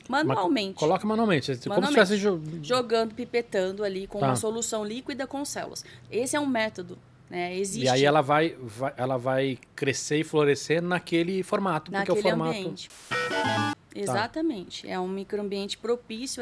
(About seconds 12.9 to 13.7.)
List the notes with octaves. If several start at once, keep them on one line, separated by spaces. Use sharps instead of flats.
C2 B4 E6 A#6 D7
D4 F#4 A#4 E5 A5 F#6
A2 G#3 C4 E5 G#5 C6
D4 D6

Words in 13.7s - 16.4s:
Tá. Exatamente. É um microambiente propício